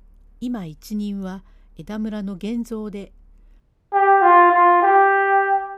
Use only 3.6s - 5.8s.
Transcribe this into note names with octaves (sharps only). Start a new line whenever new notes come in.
G4
F4
F4
G4